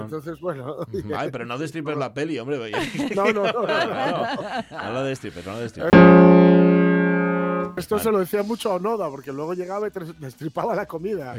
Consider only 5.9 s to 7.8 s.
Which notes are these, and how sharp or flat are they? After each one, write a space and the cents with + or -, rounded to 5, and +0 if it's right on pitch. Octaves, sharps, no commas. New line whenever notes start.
F3 +30 G#3 +0 C#4 +25